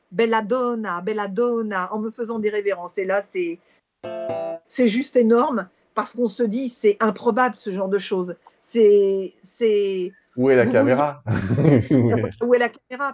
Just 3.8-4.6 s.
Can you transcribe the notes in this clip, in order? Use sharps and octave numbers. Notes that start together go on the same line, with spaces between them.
F3 A3
E3 G3